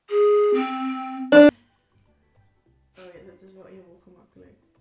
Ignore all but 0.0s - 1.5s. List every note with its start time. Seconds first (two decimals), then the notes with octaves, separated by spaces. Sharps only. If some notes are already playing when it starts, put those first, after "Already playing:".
0.10 G#4
0.54 C4
1.32 D4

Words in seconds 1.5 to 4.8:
Oh ja, dat is wel heel ongemakkelijk.